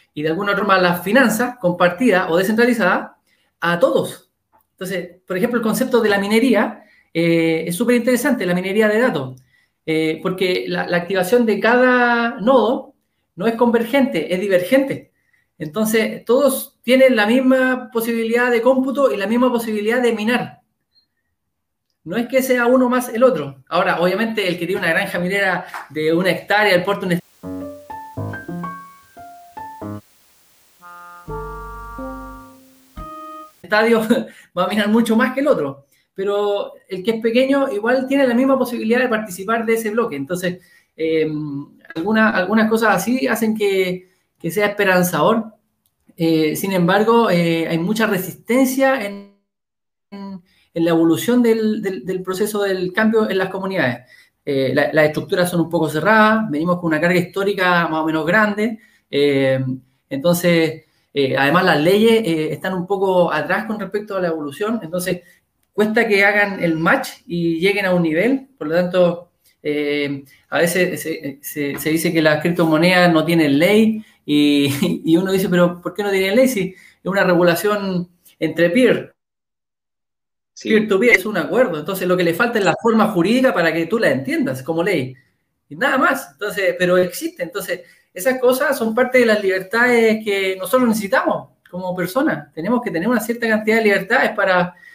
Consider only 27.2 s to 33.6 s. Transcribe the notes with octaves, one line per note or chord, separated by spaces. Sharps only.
F#2
D5
A5
G#1
G6
F3
C#6
F5
A5
G#2
F3
G1 D#3 A#3 A4
C4
D#4 E4 D#5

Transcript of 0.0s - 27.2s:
y de alguna forma las finanzas compartidas o descentralizadas a todos. Entonces, por ejemplo, el concepto de la minería eh, es súper interesante, la minería de datos, porque la, activación de cada nodo no es convergente, es divergente. Entonces, todos tienen la misma posibilidad de cómputo y la misma posibilidad de minar no es que sea uno más el otro. Ahora, obviamente, el que tiene una granja minera de una hectárea, el puerto de un